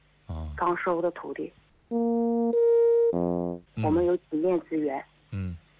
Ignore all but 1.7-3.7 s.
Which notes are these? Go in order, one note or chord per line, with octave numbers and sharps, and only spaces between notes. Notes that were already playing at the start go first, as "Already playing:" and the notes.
A#3
A#4
F2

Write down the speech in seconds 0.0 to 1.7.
哦，刚收的徒弟，